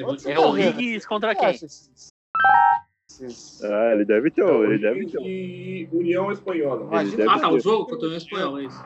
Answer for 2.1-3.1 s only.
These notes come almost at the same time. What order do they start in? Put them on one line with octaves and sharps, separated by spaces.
E6 G6 G5 G#5 A#5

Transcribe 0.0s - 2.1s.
É o Higgins contra quem?